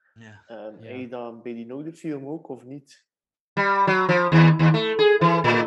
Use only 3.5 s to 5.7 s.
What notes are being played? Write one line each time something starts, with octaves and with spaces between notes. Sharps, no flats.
G3
F#3
F3
D#2
D#2
A3
G#4
E3
A2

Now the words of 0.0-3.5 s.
Ja. Ehm, Heb je dat bij die oude film ook of niet?